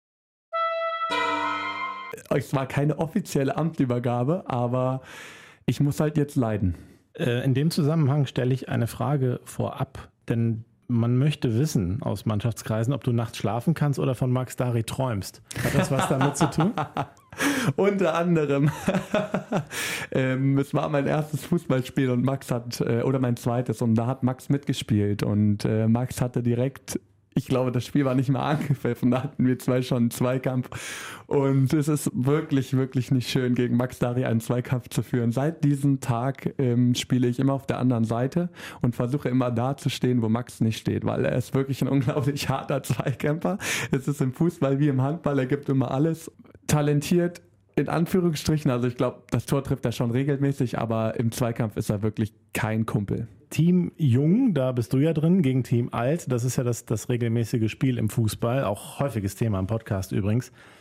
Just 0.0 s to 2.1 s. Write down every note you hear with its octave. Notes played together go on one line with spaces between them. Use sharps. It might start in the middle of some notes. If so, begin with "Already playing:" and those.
E5
G2 A#4 B4
C6